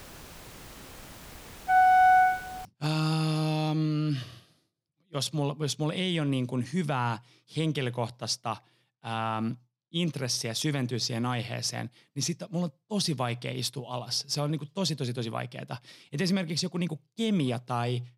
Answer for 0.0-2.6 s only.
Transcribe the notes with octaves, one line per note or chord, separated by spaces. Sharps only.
F#5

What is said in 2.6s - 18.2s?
Um, jos, mulla, jos mulla ei ole niin kuin hyvää henkilökohtaista um, intressiä syventyä siihen aiheeseen, niin sitten mulla on tosi vaikea istua alas. Se on niin kuin tosi, tosi, tosi vaikeaa. Et esimerkiksi joku niin kuin kemia tai